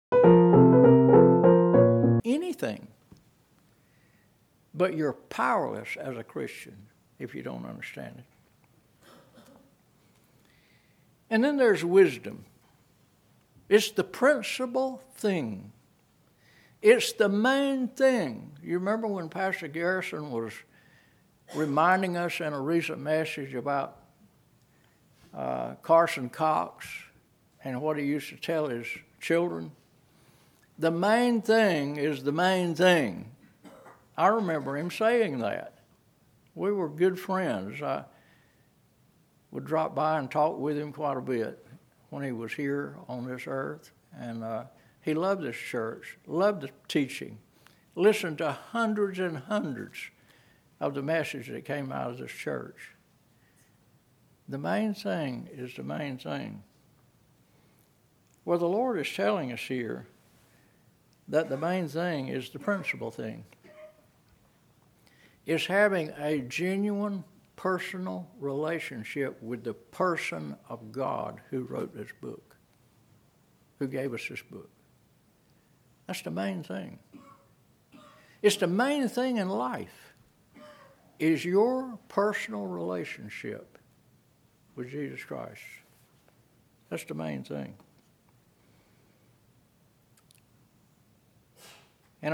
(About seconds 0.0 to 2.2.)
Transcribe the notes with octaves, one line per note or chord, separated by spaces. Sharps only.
B4
F3 A#4
C3 A4
B4
C3 A#4
A#4
F3 A4 B4
F3 A#4 C5
A#2 B4 C#5
A#2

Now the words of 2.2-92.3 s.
anything. but you're powerless as a Christian if you don't understand it. And then there's wisdom. It's the principal thing. It's the main thing. You remember when Pastor Garrison was reminding us in a recent message about uh, Carson Cox and what he used to tell his children? The main thing is the main thing. I remember him saying that. We were good friends. I would drop by and talk with him quite a bit when he was here on this earth. And uh, he loved this church, loved the teaching, listened to hundreds and hundreds of the message that came out of this church. The main thing is the main thing. Well, the Lord is telling us here that the main thing is the principal thing. Is having a genuine personal relationship with the person of God who wrote this book, who gave us this book. That's the main thing. It's the main thing in life is your personal relationship with Jesus Christ. That's the main thing. And